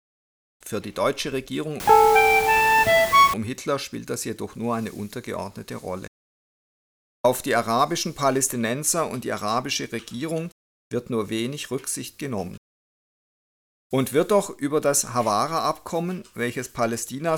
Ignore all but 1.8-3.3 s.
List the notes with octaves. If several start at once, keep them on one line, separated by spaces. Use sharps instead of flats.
A4 G#5
G5
A5
E5
C#6